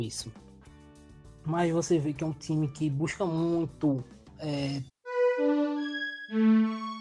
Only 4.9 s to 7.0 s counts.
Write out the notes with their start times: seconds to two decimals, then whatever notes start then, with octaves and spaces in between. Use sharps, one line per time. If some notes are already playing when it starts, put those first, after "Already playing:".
5.04 B4
5.37 D4
5.75 G#6
6.28 A3
6.62 C#6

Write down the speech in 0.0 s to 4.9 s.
isso. Mas você vê que é um time que busca muito é,